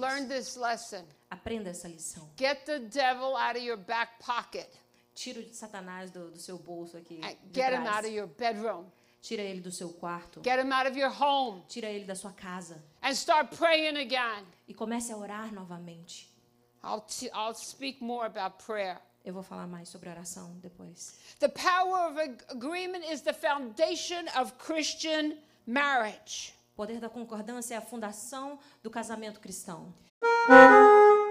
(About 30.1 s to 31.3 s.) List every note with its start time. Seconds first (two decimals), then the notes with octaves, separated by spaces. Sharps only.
30.23 A#4
30.49 C4 B4
30.70 G#4